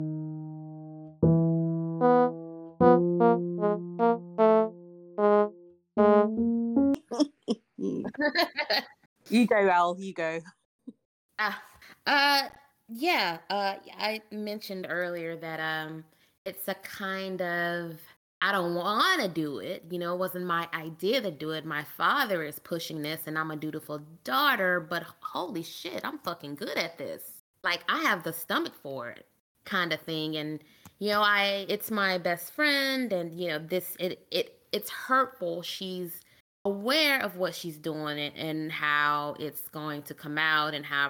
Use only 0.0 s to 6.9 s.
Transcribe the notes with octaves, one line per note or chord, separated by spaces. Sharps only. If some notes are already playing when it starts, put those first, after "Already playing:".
Already playing: D#3
E3
B3
F3 B3
A#3
G#3
A#3
A3
G#3
G#3 A3
A#3
C#4